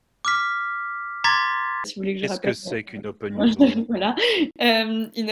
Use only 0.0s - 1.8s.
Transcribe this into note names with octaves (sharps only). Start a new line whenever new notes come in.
D6 F6 B6
A#5 C6 D6 G#6 A6 B6